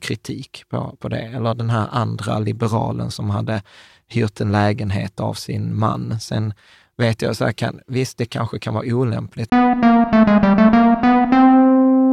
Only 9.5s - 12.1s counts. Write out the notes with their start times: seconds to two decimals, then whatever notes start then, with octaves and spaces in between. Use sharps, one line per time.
9.52 B3
9.83 A#3
10.13 A3
10.27 G#3
10.43 G3
10.58 A3
10.73 A#3
11.03 B3
11.32 C4